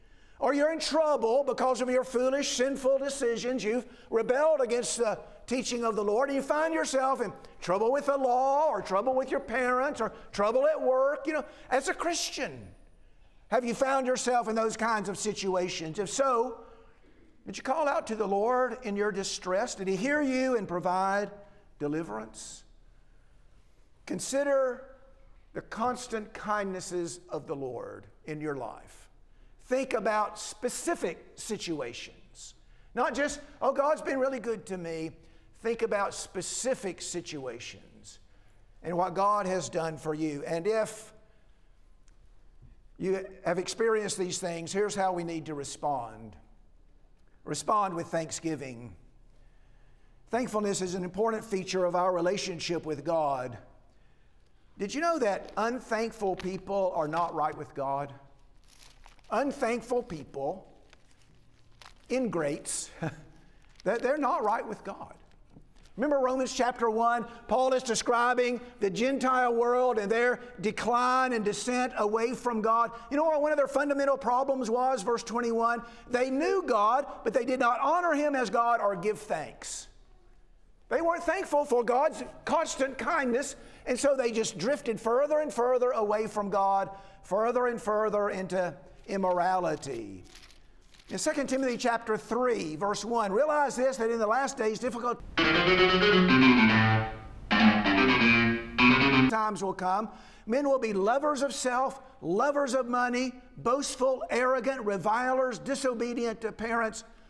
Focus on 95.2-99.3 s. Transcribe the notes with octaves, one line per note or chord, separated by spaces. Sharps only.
E3
D#3
F3
F#3
F#3
F#3
G#3
F#3
C3
C3
B2
A2
A2
G#2
A2
G#2
G2
C3
B2
A#2
B2
C3
C#3
C3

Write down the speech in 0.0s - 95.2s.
Or you're in trouble because of your foolish, sinful decisions. You've rebelled against the teaching of the Lord, and you find yourself in trouble with the law, or trouble with your parents, or trouble at work. You know, as a Christian, have you found yourself in those kinds of situations? If so, did you call out to the Lord in your distress? Did He hear you and provide deliverance? Consider the constant kindnesses of the Lord in your life. Think about specific situations, not just, oh, God's been really good to me. Think about specific situations and what God has done for you. And if you have experienced these things, here's how we need to respond. Respond with thanksgiving. Thankfulness is an important feature of our relationship with God. Did you know that unthankful people are not right with God? Unthankful people, ingrates, they're not right with God. Remember Romans chapter 1? Paul is describing the Gentile world and their decline and descent away from God. You know what one of their fundamental problems was? Verse 21 They knew God, but they did not honor Him as God or give thanks. They weren't thankful for God's constant kindness, and so they just drifted further and further away from God, further and further into immorality. In 2 Timothy chapter 3, verse 1, realize this that in the last days difficult